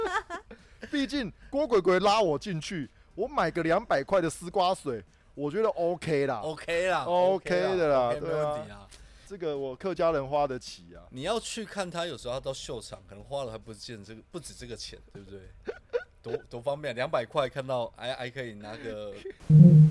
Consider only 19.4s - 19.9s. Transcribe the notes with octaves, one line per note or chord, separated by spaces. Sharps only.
D#3
F3
D#3